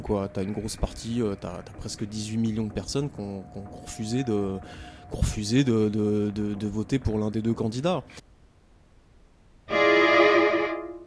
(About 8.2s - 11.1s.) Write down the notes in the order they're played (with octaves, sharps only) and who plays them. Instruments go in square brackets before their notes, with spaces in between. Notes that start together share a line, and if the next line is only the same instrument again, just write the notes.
[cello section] E4 F4 G#4 D5 D#5